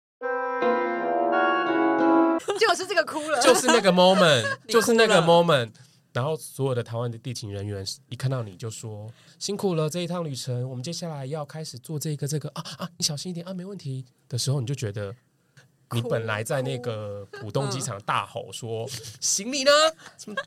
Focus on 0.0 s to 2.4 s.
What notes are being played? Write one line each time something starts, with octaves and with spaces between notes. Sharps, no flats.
C4 B4
A#3 F4 B4 C6
E2
F#4 C#5 F6
C#3 E4 F#4 F#5
C4 C#4 E4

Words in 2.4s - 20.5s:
就是这个哭了，就是那个 moment，就是那个 moment。然后所有的台湾的地勤人员一看到你就说：“辛苦了这一趟旅程，我们接下来要开始做这个这个啊啊，你小心一点啊，没问题。”的时候，你就觉得。你本来在那个浦东机场大吼说：“嗯、行李呢？”